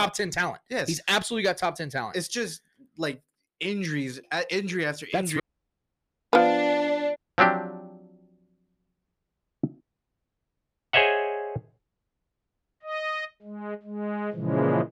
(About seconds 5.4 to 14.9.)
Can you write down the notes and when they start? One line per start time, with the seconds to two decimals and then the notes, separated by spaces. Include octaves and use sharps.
6.33 F3 B3 D4
7.38 F3 F#3 C4 D4 G4
10.93 G#4 C5 C#5 D#5 E5 F#5
12.83 D#5
13.42 G#3
13.83 G#3
14.33 A#2 C#3 E3 F3 G#3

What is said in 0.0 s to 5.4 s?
top ten talent. Yes. he's absolutely got top ten talent. It's just like injuries, uh, injury after That's injury.